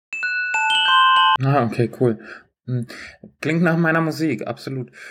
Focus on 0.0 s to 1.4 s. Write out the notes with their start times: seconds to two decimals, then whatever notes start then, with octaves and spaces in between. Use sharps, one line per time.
0.13 E7
0.23 F#6
0.54 A5 E7
0.70 G7
0.75 F#7
0.85 C6 G6
1.16 A5 F#7